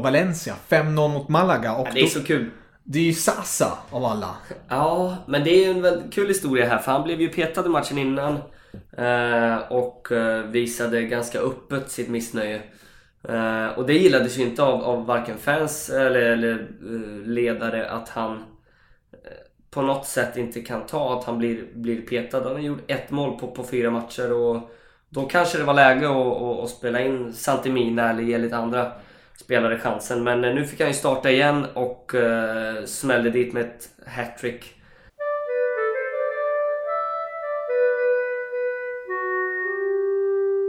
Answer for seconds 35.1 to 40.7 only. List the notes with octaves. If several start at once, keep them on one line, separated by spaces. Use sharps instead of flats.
D5
B4
A4
C5
D5
D5
E5
D5
B4
B4
B4
F#4
G4